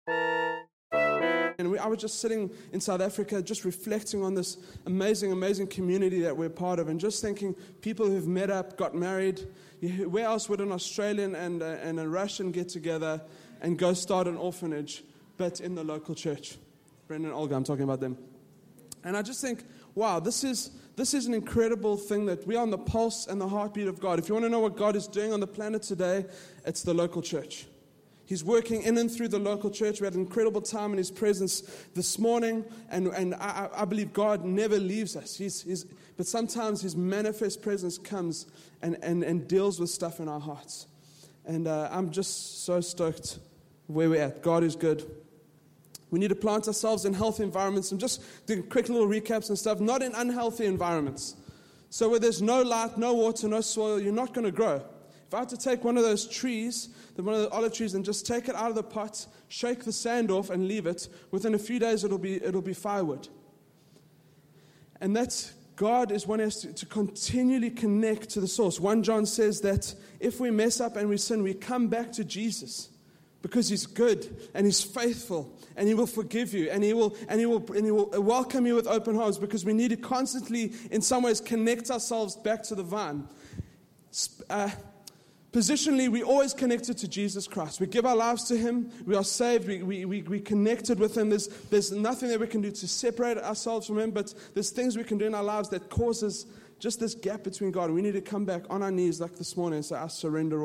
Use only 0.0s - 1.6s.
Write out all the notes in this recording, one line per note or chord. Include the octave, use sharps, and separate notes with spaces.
E3 A#4 A5 A#5
D2 E5
F3 B3 E4